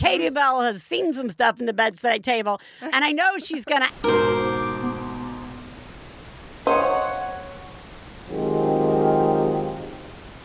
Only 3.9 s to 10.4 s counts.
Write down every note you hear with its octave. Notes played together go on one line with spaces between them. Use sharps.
G#2 B2 D#4 A#4 C5 D6
B3
C5 C#5 D#5 F5 F#5
D#3 F#3 G#3 C4 F4 G4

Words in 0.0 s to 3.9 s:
Katie Bell has seen some stuff in the bedside table, and I know she's gonna